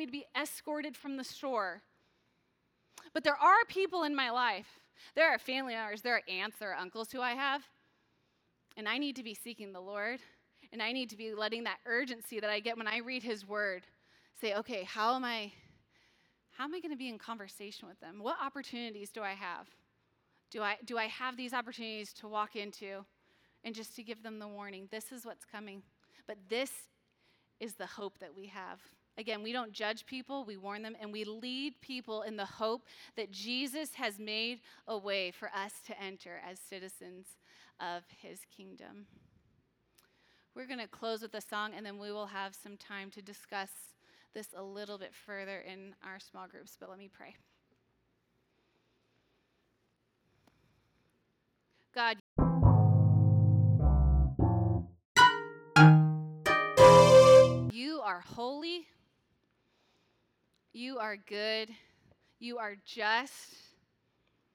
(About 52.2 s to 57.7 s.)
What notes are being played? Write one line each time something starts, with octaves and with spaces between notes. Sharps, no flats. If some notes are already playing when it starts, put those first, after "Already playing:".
E3 C4
G#2 B2 D#3 F3
C2 D3
F2 A2
A#4 B5 F#6 B6
D#3 G#5 F6
D5 D#5 G5
E2 B2 C5 D5 B5